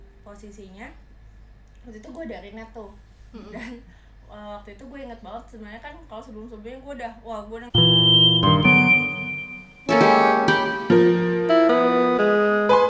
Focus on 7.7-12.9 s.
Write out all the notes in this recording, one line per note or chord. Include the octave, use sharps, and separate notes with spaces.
A#2 E3 G7
G2 D#3 C6
D3 F#3 B3 D7
A#3 C#4 A4 E5
G#3 G4
G4 G5 B5
F3 A#4
E4
B3
G#3
B4 G#5 C6